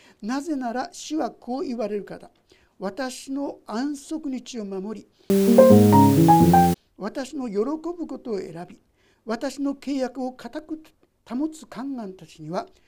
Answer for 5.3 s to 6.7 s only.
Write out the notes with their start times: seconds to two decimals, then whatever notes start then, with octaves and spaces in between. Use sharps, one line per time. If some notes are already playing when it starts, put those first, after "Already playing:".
Already playing: G3
5.47 A#3
5.58 C5
5.70 G#2
5.92 C#3 A#5
6.16 E3
6.28 G#5
6.40 F2
6.53 G5